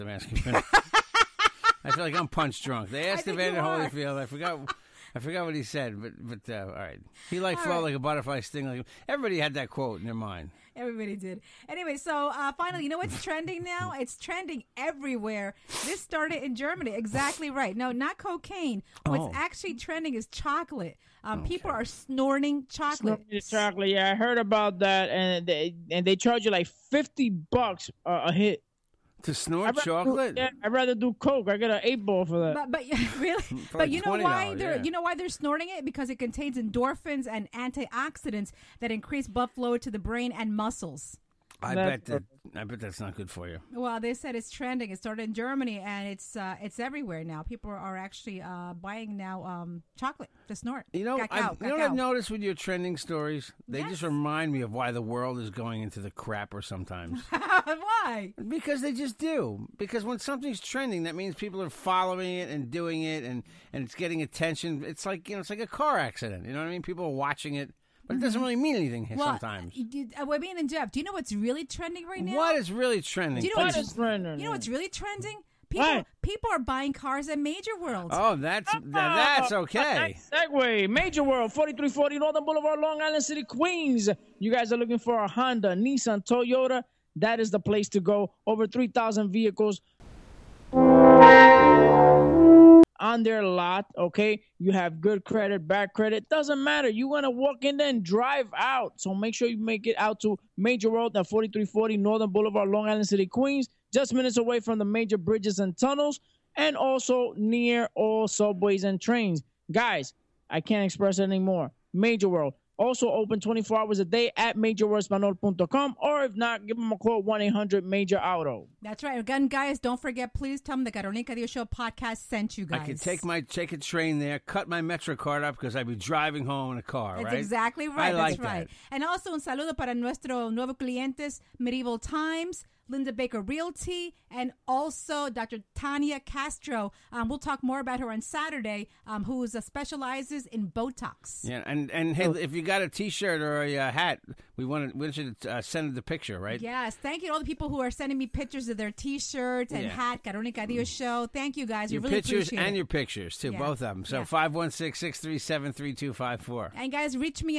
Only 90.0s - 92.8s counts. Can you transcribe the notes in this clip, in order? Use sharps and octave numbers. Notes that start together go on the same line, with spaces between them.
E2 E3 C4
C4 A#4 A#5
D2
E4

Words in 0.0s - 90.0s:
masking. I feel like I'm punch drunk. They asked Evander you. Holyfield. I forgot. I forgot what he said, but but uh, all right. He like All flow right. like a butterfly, sting like. Everybody had that quote in their mind. Everybody did. Anyway, so uh, finally, you know what's trending now? It's trending everywhere. This started in Germany. Exactly right. No, not cocaine. What's Oh. actually trending is chocolate. Um, People are snorting chocolate. Snorted chocolate. Yeah, I heard about that, and they and they charge you like fifty bucks uh, a hit to snort I'd chocolate. Do, yeah, I'd rather do coke. I get an eight ball for that. But but really, but like you know why $20, they're yeah. you know why they're snorting it because it contains endorphins and antioxidants that increase blood flow to the brain and muscles. I bet that. I bet that's not good for you. Well, they said it's trending. It started in Germany and it's uh, it's everywhere now. People are actually uh, buying now um, chocolate to snort. You know, Cacao, I've, you know what I've noticed with your trending stories? They just remind me of why the world is going into the crapper sometimes. why? Because they just do. Because when something's trending, that means people are following it and doing it, and and it's getting attention. It's like you know, it's like a car accident. You know what I mean? People are watching it, but it doesn't really mean anything Mm-hmm. Well, sometimes. you- uh, Webby and Jeff, do you know what's really trending right now? What is really trending? Do you know Please- what's You know what's really trending? People people are buying cars at Major World. Oh, that's th- that's okay. Segue, Major World, 4340 Northern Boulevard, Long Island City, Queens. You guys are looking for a Honda, Nissan, Toyota. That is the place to go. Over 3,000 vehicles